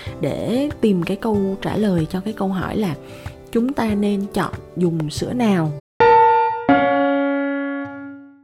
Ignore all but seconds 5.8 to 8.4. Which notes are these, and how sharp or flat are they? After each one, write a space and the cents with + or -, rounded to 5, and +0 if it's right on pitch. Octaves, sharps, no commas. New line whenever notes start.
A#4 +20 A5 +20
C#4 +15 F5 +40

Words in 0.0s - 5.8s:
để tìm cái câu trả lời cho cái câu hỏi là chúng ta nên chọn dùng sữa nào?